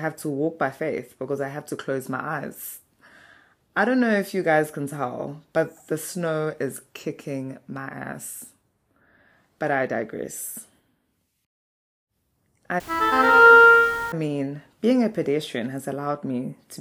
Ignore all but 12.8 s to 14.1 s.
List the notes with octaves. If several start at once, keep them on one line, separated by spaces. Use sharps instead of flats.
E4
A4
C4
A#4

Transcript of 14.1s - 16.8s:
mean, being a pedestrian has allowed me to